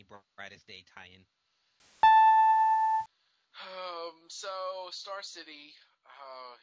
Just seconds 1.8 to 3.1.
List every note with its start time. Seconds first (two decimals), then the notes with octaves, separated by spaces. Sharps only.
2.03 A5